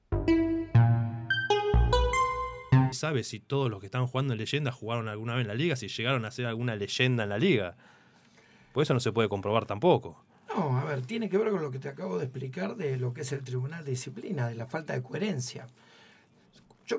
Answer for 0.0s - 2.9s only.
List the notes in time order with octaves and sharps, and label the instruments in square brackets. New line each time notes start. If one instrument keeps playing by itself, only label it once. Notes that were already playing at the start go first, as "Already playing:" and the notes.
[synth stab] G1
E4
A#2
G6
G#4
A#1
B4
C6
C3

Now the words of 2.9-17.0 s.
sabe si todos los que están jugando en Leyendas jugaron alguna vez en la liga, si llegaron a ser alguna leyenda en la liga. Por eso no se puede comprobar tampoco. No, a ver, tiene que ver con lo que te acabo de explicar de lo que es el Tribunal de Disciplina, de la falta de coherencia. Yo